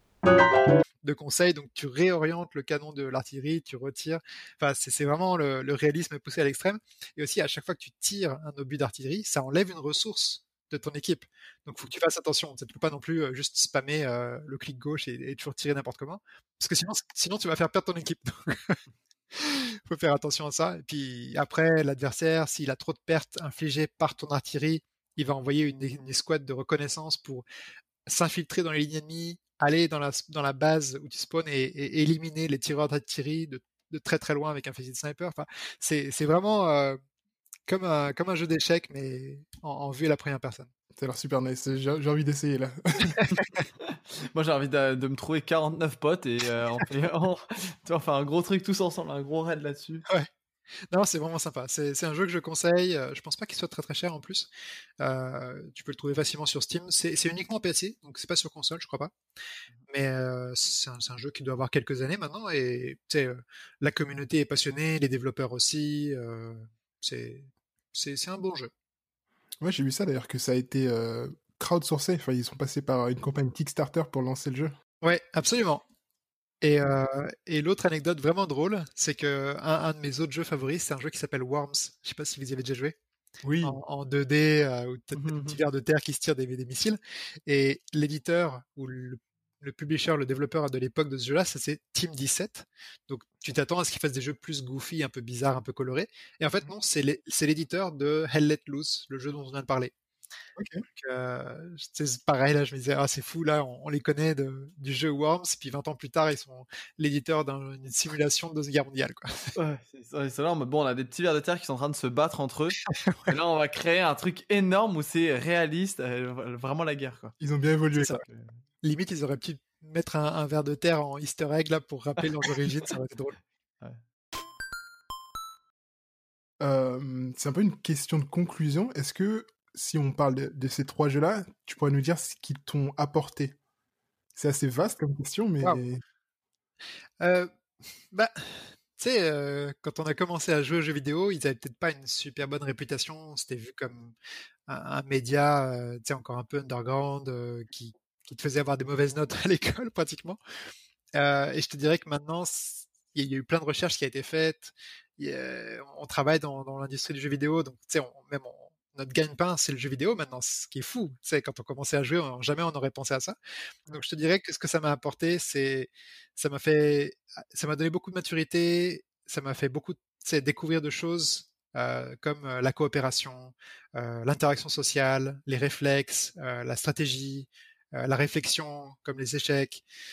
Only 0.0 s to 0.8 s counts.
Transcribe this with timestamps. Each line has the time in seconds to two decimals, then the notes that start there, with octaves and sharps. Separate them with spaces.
0.23 F#2 A#2 F3 C#5 D#6 F#6
0.38 A#5 C6 G6 B6
0.51 G4 C5 E5 F5 G5
0.66 D3 D#3 E4 B4 C#5